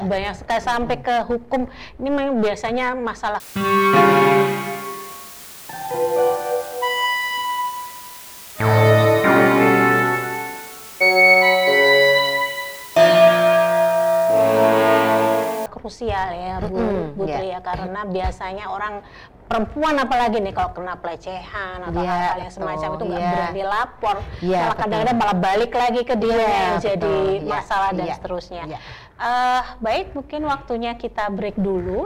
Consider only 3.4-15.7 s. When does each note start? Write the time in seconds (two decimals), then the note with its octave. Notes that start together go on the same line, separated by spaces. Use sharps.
3.56 G3 C#6
3.93 C#3 F4
5.69 G5 A5
5.90 F4 B4
6.16 D5 F#5 G5
6.82 B5
8.60 A2 D3 A4 D#5
9.24 B2 G3 C#4 F4
9.58 F#4 A4
11.01 F#3 C#7
11.41 B5
11.67 C#3 B5
12.96 A#2 F3 E5
14.30 A2 A3 A#3 C#4